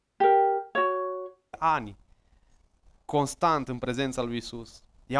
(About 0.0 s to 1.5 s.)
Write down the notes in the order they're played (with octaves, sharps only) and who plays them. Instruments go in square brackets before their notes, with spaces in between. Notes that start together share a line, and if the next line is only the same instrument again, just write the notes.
[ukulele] G4 A#4
F#4 C#5